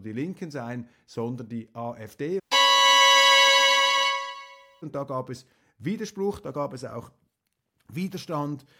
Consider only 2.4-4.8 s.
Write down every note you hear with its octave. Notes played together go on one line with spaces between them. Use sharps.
C#5 B5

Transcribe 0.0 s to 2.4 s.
die Linken seien, sondern die AfD.